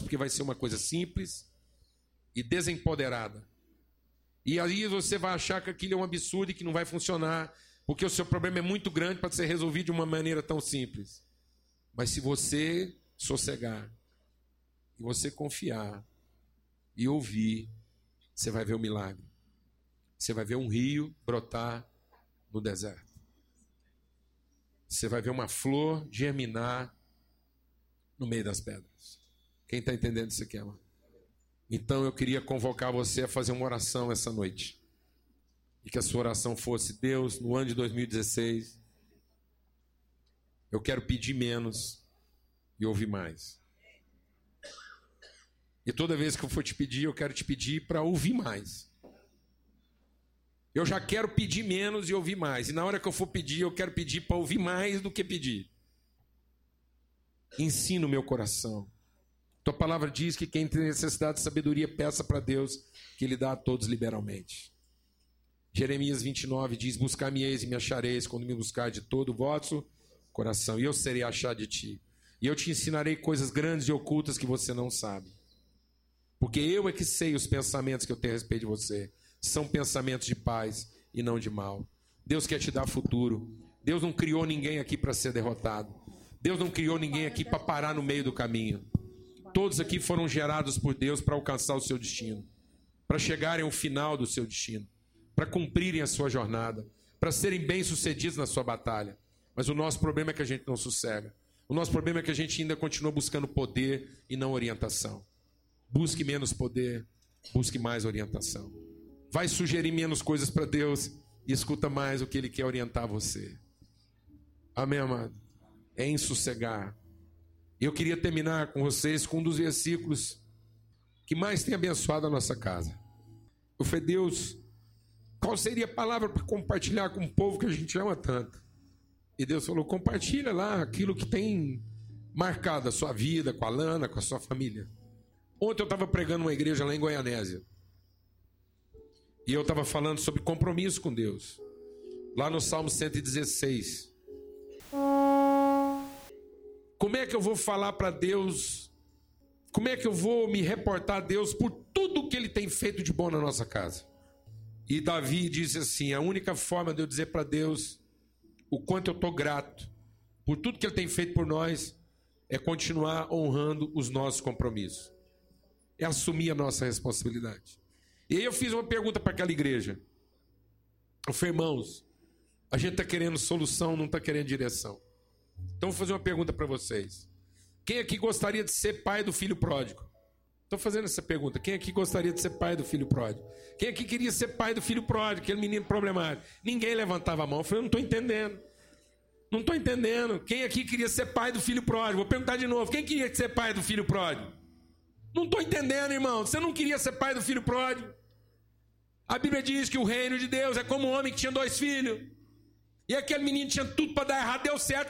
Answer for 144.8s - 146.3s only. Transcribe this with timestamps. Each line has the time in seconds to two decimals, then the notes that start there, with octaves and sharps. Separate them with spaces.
144.94 C#4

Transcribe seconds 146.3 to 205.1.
Como é que eu vou falar para Deus como é que eu vou me reportar a Deus por tudo que ele tem feito de bom na nossa casa? E Davi disse assim: a única forma de eu dizer para Deus o quanto eu estou grato por tudo que ele tem feito por nós é continuar honrando os nossos compromissos, é assumir a nossa responsabilidade. E aí eu fiz uma pergunta para aquela igreja. Eu falei, irmãos, a gente está querendo solução, não está querendo direção. Então vou fazer uma pergunta para vocês. Quem aqui gostaria de ser pai do filho pródigo? Estou fazendo essa pergunta. Quem aqui gostaria de ser pai do filho pródigo? Quem aqui queria ser pai do filho pródigo, aquele menino problemático? Ninguém levantava a mão. Eu falei, eu não estou entendendo. Não estou entendendo. Quem aqui queria ser pai do filho pródigo? Vou perguntar de novo. Quem queria ser pai do filho pródigo? Não estou entendendo, irmão. Você não queria ser pai do filho pródigo? A Bíblia diz que o reino de Deus é como um homem que tinha dois filhos. E aquele menino tinha tudo para dar errado, deu certo.